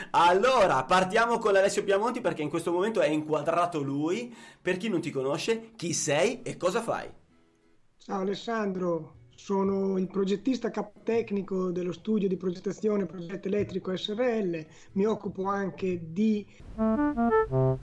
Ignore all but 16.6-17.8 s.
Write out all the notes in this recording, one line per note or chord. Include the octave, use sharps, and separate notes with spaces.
A3
D4
A#3
A4
C3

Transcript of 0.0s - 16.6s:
Allora, partiamo con l'Alessio Piamonti perché in questo momento è inquadrato lui. Per chi non ti conosce, chi sei e cosa fai? Ciao Alessandro, sono il progettista capotecnico dello studio di progettazione Progetto Elettrico SRL, mi occupo anche di